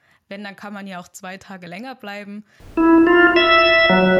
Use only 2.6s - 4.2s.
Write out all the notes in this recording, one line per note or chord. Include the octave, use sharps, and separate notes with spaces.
E4
F4
E5
F#3